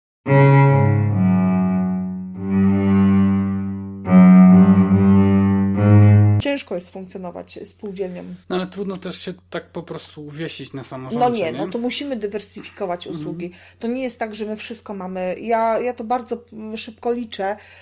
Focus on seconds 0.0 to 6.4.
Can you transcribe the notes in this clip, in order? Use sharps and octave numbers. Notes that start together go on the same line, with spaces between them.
C#3
G#2
F#2
G2
F#2
G2
G2
G#2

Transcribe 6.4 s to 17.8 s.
ciężko jest funkcjonować spółdzielnią. No ale trudno też się tak po prostu uwiesić na samorządzie. No nie, nie? no to musimy dywersyfikować mhm. usługi. Mhm. To nie jest tak, że my wszystko mamy. Ja, ja to bardzo szybko liczę